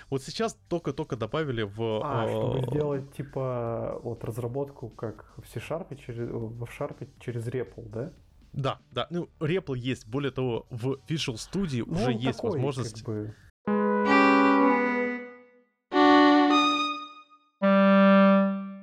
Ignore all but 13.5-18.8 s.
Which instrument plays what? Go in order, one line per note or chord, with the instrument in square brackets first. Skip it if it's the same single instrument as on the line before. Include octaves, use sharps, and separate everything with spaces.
[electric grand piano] G#3 [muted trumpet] B4
[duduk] C#4 [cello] G4
[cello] B3
[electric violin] D4 F#4
D#6
[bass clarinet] G3